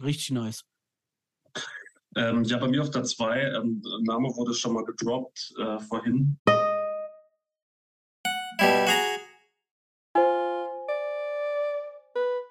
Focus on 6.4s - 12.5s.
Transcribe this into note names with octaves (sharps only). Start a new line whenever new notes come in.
D#5
F#5
B2 G3 E4
F#4 G#4 A#5
F4 C5 G#5
D5
B4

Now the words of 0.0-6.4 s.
Richtig nice. Ähm, ja, bei mir auf der 2, ähm, Name wurde schon mal gedroppt äh, vorhin,